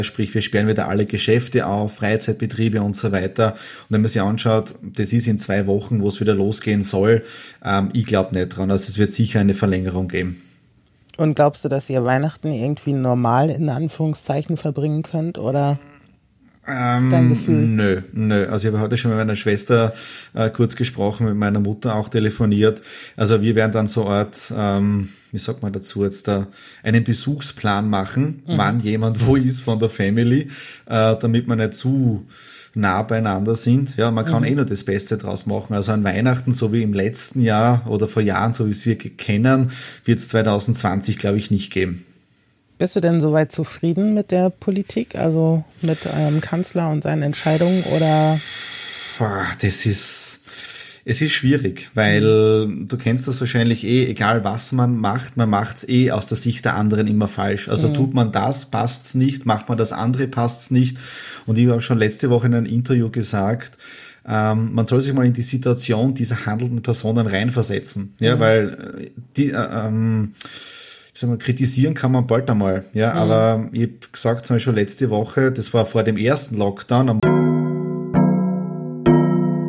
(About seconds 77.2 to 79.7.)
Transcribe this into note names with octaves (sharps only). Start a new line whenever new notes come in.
D#3 F#3 B3 F#4
D#3 F#3 B3
D#3 F#3 B3 F4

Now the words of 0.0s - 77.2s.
Sprich, wir sperren wieder alle Geschäfte auf, Freizeitbetriebe und so weiter. Und wenn man sich anschaut, das ist in zwei Wochen, wo es wieder losgehen soll. Ähm, ich glaube nicht dran. Also es wird sicher eine Verlängerung geben. Und glaubst du, dass ihr Weihnachten irgendwie normal in Anführungszeichen verbringen könnt oder? Ähm, dein Gefühl? Nö, nö. Also ich habe heute schon mit meiner Schwester äh, kurz gesprochen, mit meiner Mutter auch telefoniert. Also wir werden dann so Art, ähm, wie sagt man dazu jetzt da, einen Besuchsplan machen, mhm. wann jemand wo ist von der Family, äh, damit man nicht zu nah beieinander sind. Ja, man kann mhm. eh nur das Beste draus machen. Also an Weihnachten, so wie im letzten Jahr oder vor Jahren, so wie es wir kennen, wird es 2020, glaube ich, nicht geben. Bist du denn soweit zufrieden mit der Politik, also mit eurem Kanzler und seinen Entscheidungen oder? Das ist, Es ist schwierig, weil du kennst das wahrscheinlich eh, egal was man macht, man macht's eh aus der Sicht der anderen immer falsch. Also mhm. tut man das, passt's nicht, macht man das andere, passt's nicht. Und ich habe schon letzte Woche in einem Interview gesagt, ähm, man soll sich mal in die Situation dieser handelnden Personen reinversetzen. Ja, mhm. weil äh, die, äh, ähm, ich sag mal, kritisieren kann man bald einmal. Ja, mhm. aber ich habe gesagt, zum Beispiel letzte Woche, das war vor dem ersten Lockdown, am